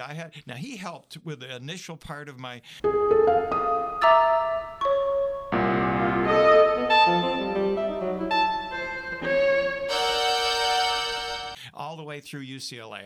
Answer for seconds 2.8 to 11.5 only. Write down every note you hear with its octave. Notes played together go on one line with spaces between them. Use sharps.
G#4
A4
F5
D#6
E5 A#5 D6 E6 A6
C#5 C#6
C2 A#2
F4
A4 D#5
B3
A5
F3
C4
G3
G3
E5
D#4
F#3
E4
A5
C5
C#5
A#4 D5 F#5 E6 G6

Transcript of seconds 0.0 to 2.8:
I had now he helped with the initial part of my